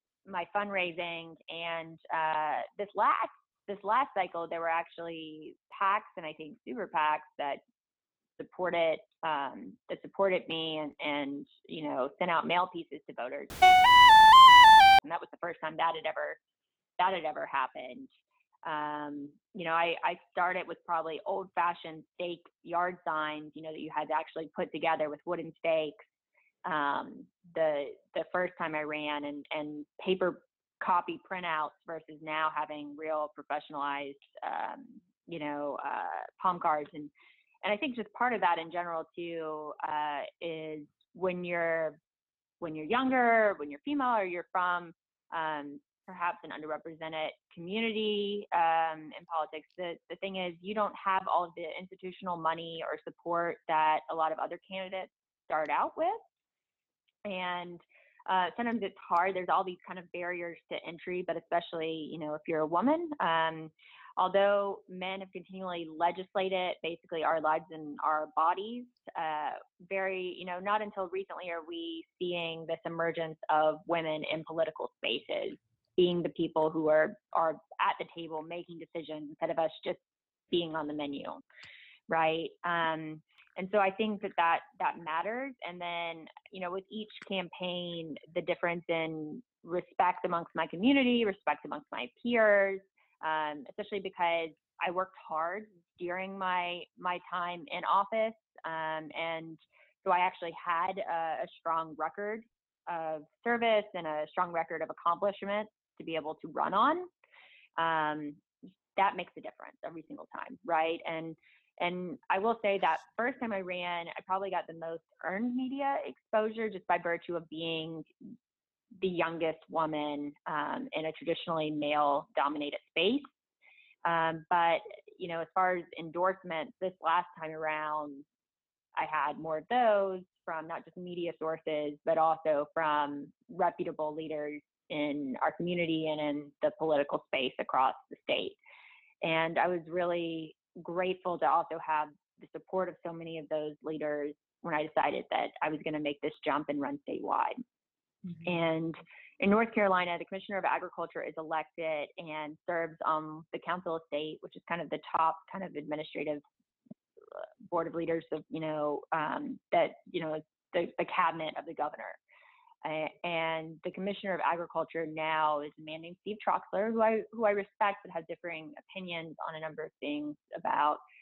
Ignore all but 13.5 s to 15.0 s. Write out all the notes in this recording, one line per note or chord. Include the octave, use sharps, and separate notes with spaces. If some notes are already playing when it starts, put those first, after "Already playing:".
F#5
B5
A5
C6
B5
A5
G5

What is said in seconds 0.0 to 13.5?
my fundraising and uh, this last this last cycle, there were actually PACs and I think super PACs that supported um, that supported me and and you know sent out mail pieces to voters,